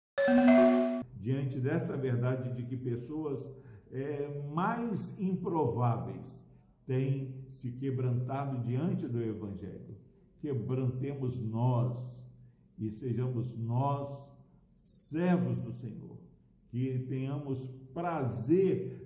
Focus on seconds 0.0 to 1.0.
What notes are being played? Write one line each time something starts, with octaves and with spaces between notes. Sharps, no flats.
C#5
B3
B3
E5
F#4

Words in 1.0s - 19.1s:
diante dessa verdade de que pessoas é, mais improváveis têm se quebrantado diante do Evangelho. Quebrantemos nós e sejamos nós servos do Senhor, que tenhamos prazer